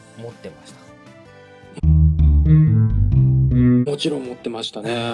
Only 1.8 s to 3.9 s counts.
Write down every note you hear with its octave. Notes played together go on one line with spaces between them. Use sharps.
D#2
D2
D#3
A2
G1
C2
B2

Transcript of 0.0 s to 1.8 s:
持ってました？